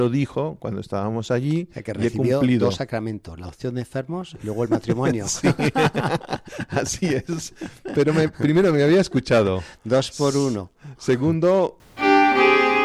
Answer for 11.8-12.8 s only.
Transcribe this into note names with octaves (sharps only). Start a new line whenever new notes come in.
D4 G4
C4 G4 G#4